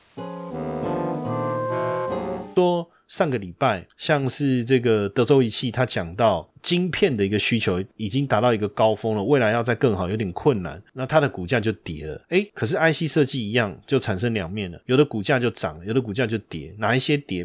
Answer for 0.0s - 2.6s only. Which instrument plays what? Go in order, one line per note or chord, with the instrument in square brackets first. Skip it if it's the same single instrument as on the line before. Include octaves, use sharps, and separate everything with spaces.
[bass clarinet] F3 [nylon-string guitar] C#4 G#4 B4
[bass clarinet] D#2 [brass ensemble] D#3 A3 B3
[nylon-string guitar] D3 D4 [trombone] F3
[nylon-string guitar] A#2 [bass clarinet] D4 [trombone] C5
[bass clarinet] B2 [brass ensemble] E3
[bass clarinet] D#2 [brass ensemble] A2 C3 F#3 [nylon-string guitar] G3 D4 G#4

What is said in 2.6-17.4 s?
说上个礼拜，像是这个德州仪器，他讲到。晶片的一个需求已经达到一个高峰了，未来要再更好有点困难，那它的股价就跌了。哎，可是 IC 设计一样就产生两面了，有的股价就涨，有的股价就跌。哪一些跌？